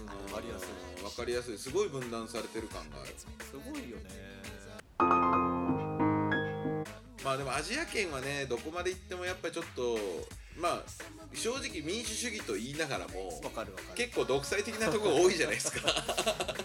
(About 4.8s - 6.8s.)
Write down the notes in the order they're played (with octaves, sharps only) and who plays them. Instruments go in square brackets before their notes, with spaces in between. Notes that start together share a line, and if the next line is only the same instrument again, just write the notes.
[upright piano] F2 F3 D#6
D#6
C6
F2 F3 D#6
G#2 D#3
G#2 D#3
G#2 D#3 G#6
D#3